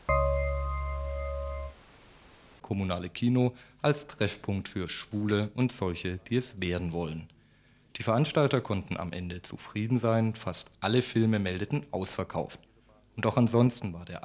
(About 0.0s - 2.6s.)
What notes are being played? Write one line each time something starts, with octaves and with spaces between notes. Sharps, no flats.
C#2 C#5 D#5 C6 D#6 C7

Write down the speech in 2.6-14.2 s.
kommunale Kino als Treffpunkt für Schwule und solche, die es werden wollen. Die Veranstalter konnten am Ende zufrieden sein, fast alle Filme meldeten ausverkauft. Und auch ansonsten war der